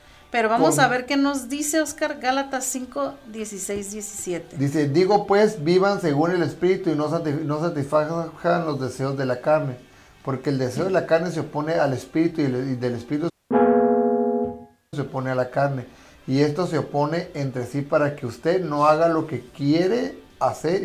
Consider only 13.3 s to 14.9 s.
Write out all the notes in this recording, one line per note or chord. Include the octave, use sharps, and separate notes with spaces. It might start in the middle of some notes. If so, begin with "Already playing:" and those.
A#3 B3 G#4 B4 F5 G#5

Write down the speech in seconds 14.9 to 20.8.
se opone a la carne, y esto se opone entre sí para que usted no haga lo que quiere hacer